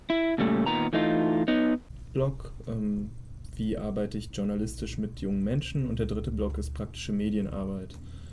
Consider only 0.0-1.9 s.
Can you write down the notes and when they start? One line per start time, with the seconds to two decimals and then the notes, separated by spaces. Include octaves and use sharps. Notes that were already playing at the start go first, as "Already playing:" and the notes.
0.10 E4
0.38 A#2 C#3 G3 A3
0.66 A#2 D#3 B3 A#5
0.93 E3 A3 D#4 F4
1.48 B3 D#4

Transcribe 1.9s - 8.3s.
Block. Ähm, wie arbeite ich journalistisch mit jungen Menschen? Und der dritte Block ist praktische Medienarbeit.